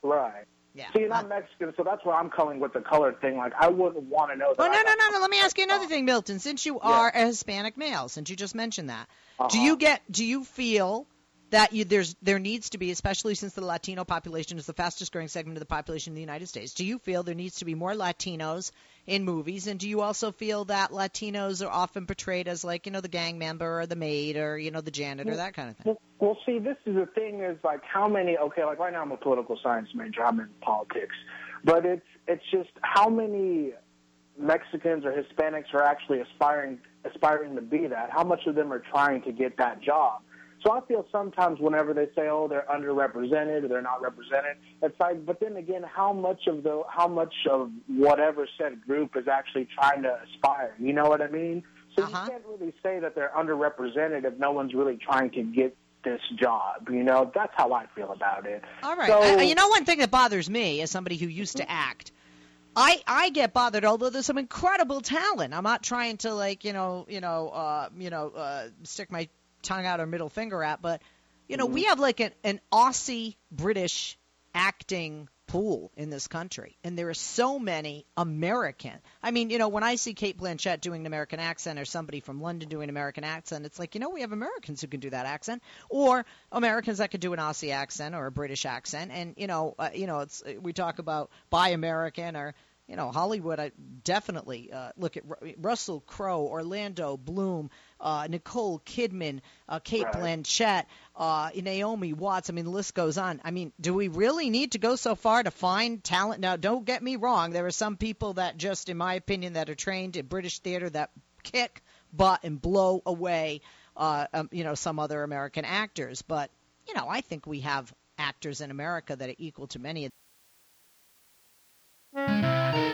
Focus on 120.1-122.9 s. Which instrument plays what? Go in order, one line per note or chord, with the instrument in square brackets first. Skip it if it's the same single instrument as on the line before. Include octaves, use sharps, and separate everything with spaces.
[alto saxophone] C#4
[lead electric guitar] G#3
[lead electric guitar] C3 [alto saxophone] E4
[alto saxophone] D#3 [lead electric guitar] A4 A#5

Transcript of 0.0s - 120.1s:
Right. Yeah. See, and I'm Mexican, so that's what I'm calling with the color thing. Like, I wouldn't want to know that. Oh no no no no! Let me ask you another thing, Milton. Since you are a Hispanic male, since you just mentioned that, do uh-huh. you get do you feel that you, there's there needs to be, especially since the Latino population is the fastest growing segment of the population in the United States, do you feel there needs to be more Latinos in movies? And do you also feel that Latinos are often portrayed as like you know the gang member or the maid or you know the janitor, that kind of thing? Well, well, see, this is the thing is like how many? Okay, like right now I'm a political science major. I'm in politics, but it's it's just how many Mexicans or Hispanics are actually aspiring aspiring to be that. How much of them are trying to get that job? So I feel sometimes whenever they say, "Oh, they're underrepresented" or "They're not represented," it's like, but then again, how much of the how much of whatever said group is actually trying to aspire? You know what I mean? So you can't really say that they're underrepresented if no one's really trying to get this job. You know, that's how I feel about it. All right. So, I, you know, one thing that bothers me as somebody who used to act, I I get bothered. Although there's some incredible talent. I'm not trying to like you know you know uh, you know uh, stick my tongue out or middle finger at, but you know we have like an, an Aussie British acting pool in this country, and there are so many American. I mean, you know, when I see Cate Blanchett doing an American accent or somebody from London doing an American accent, it's like, you know, we have Americans who can do that accent, or Americans that could do an Aussie accent or a British accent, and you know, uh, you know, it's we talk about buy American or you know, Hollywood, I definitely uh, look at Ru- Russell Crowe, Orlando Bloom, uh, Nicole Kidman, uh, Cate Right. Blanchett, uh, Naomi Watts. I mean, the list goes on. I mean, do we really need to go so far to find talent? Now, don't get me wrong. There are some people that just, in my opinion, that are trained in British theater that kick butt and blow away, uh, um, you know, some other American actors. But you know, I think we have actors in America that are equal to many of